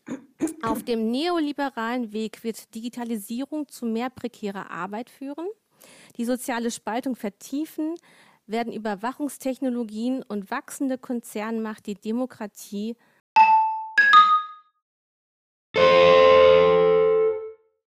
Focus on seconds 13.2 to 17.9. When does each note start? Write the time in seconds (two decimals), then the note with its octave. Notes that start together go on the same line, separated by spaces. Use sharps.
13.36 A5
13.98 G#6
14.13 D#6
15.76 A4 C5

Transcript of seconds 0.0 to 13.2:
Auf dem neoliberalen Weg wird Digitalisierung zu mehr prekärer Arbeit führen, die soziale Spaltung vertiefen, werden Überwachungstechnologien und wachsende Konzernmacht die Demokratie